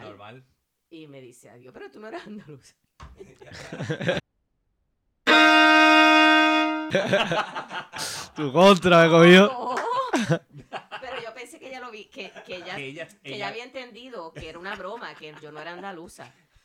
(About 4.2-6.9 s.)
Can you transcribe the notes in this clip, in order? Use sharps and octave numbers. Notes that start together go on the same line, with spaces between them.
D#4 F5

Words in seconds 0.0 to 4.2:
Normal. Y me dice, adiós, pero tú no eres andaluz.